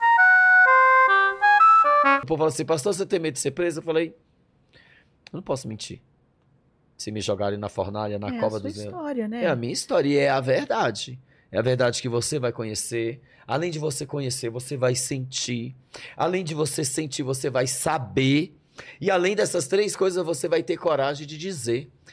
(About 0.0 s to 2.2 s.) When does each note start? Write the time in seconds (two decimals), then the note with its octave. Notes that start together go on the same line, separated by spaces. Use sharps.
0.02 A#5
0.18 F#5
0.66 C5
1.08 G4
1.42 G#5
1.60 E6
1.84 D5
2.04 C#4